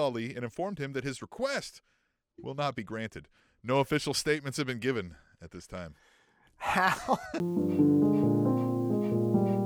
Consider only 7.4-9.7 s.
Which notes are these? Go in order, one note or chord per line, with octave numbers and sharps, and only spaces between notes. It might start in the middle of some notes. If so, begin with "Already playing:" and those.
Already playing: F3
G2
D3
G#3
A#2
C4
F4
G#3
A#2
G3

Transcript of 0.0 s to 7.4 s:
Ali and informed him that his request will not be granted. No official statements have been given at this time. How?